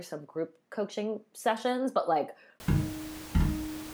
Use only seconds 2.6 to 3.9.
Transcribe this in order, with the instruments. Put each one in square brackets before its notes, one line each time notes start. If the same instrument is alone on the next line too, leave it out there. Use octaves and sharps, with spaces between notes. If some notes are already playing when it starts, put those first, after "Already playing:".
[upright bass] D#4
C#4
D#4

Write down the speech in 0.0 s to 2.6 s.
some group coaching sessions, but like